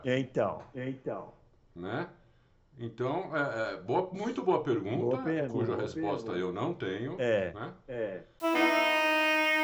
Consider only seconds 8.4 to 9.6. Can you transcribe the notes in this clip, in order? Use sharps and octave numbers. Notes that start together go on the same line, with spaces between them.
E4
B3 D#4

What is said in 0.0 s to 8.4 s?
Então. Então. Né? Então, é, é, boa, muito boa pergunta, boa pergunta cuja boa resposta pergunta. eu não tenho. É. Né? é.